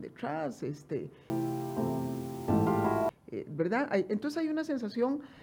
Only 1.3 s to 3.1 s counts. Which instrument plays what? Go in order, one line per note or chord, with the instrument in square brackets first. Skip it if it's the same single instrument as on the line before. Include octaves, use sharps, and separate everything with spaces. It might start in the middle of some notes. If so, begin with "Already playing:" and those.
Already playing: [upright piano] C3 E3 A3 C4 E4 [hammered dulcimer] F4 G4
[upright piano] C3 E3 A3 C4 E4
[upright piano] A1 G#2 E3 A3 [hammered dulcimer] G4 A4
[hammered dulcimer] F4 G4
E4 F#4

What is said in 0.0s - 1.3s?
detrás, este,